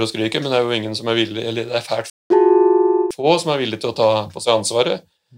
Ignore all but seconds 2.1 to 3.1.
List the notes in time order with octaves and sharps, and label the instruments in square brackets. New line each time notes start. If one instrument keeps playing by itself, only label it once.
[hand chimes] F4 F#4 G#4 A5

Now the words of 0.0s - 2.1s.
og skriker, men det er jo ingen som er villig, eller det er fælt